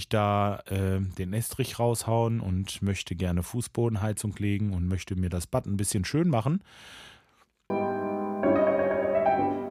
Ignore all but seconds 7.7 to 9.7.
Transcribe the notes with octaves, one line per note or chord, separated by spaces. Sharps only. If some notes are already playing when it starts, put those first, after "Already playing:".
Already playing: G#2 G3 B3 E4 G5
G2 G3 C#4 E4 C#5
D#5
C#5
C#5
C#5
C#5
E5
G5
G2 G3 B3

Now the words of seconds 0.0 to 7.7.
ich da äh, den Estrich raushauen und möchte gerne Fußbodenheizung legen und möchte mir das Bad ein bisschen schön machen.